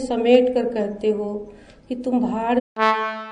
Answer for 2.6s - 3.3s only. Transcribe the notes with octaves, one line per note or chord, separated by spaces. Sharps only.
A3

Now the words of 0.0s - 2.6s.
समेट कर कहते हो कि तुम भाड़